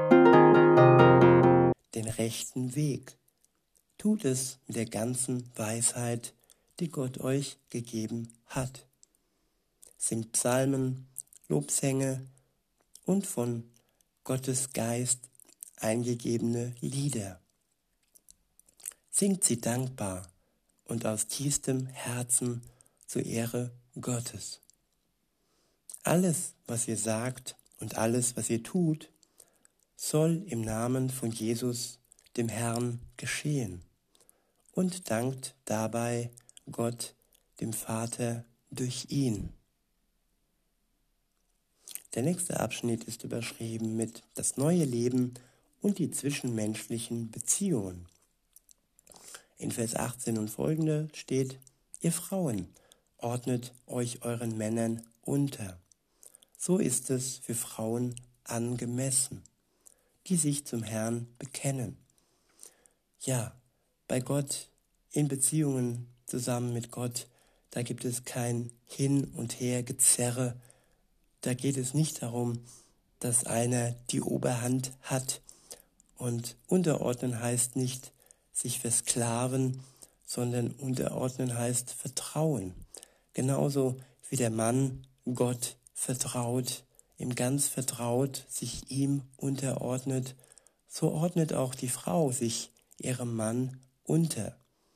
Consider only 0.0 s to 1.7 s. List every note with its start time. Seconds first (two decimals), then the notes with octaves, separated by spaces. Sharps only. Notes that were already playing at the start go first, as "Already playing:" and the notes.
Already playing: D#3 C5
0.11 C4 F4
0.25 A#4
0.33 D#3 G#4
0.54 D#3 A#4
0.77 C3 D#5
0.99 F2 A#4
1.21 F2
1.43 F2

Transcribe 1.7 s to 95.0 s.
den rechten Weg. Tut es mit der ganzen Weisheit, die Gott euch gegeben hat. Singt Psalmen, Lobsänge und von Gottes Geist eingegebene Lieder. Singt sie dankbar und aus tiefstem Herzen zur Ehre Gottes. Alles, was ihr sagt und alles, was ihr tut, soll im Namen von Jesus, dem Herrn, geschehen und dankt dabei Gott, dem Vater durch ihn. Der nächste Abschnitt ist überschrieben mit das neue Leben und die zwischenmenschlichen Beziehungen. In Vers 18 und folgende steht, ihr Frauen, ordnet euch euren Männern unter. So ist es für Frauen angemessen, die sich zum Herrn bekennen. Ja, bei Gott, in Beziehungen zusammen mit Gott, da gibt es kein Hin und Her Gezerre. Da geht es nicht darum, dass einer die Oberhand hat. Und unterordnen heißt nicht sich versklaven, sondern unterordnen heißt vertrauen. Genauso wie der Mann Gott vertraut, ihm ganz vertraut, sich ihm unterordnet, so ordnet auch die Frau sich ihrem Mann unter.